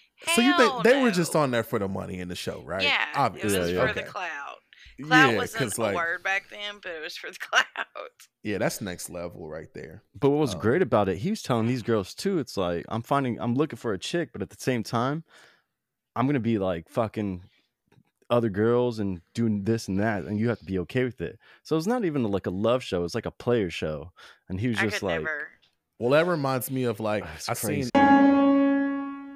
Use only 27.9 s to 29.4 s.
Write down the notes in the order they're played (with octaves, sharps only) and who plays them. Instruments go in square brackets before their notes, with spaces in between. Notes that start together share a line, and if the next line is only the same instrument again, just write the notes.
[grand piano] C#4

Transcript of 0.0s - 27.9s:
So you Hell think they were just on there for the money in the show, right? Yeah, Obviously. it was Yeah, for yeah. the Okay. clout. Clout yeah, wasn't because a word back then, but it was for the clout. yeah, that's next level right there. But what was Um, great about it, he was telling these girls too. It's like I'm finding, I'm looking for a chick, but at the same time, I'm gonna be like fucking other girls and doing this and that, and you have to be okay with it. So it's not even like a love show; it's like a player show. And he was I just like, never. Well, that reminds me of like That's I crazy.